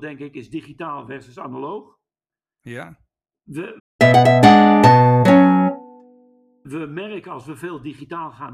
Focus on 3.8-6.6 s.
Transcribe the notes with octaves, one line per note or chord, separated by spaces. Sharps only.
B2 E5
F#5
E5
G#3 D4 F#5
B2 A5
F#3 C#4